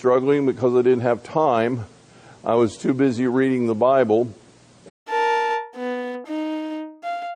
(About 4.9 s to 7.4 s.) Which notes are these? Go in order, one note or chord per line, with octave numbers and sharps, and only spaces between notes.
A#4 A5
B3
D#4
F5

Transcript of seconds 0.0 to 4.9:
struggling because I didn't have time. I was too busy reading the Bible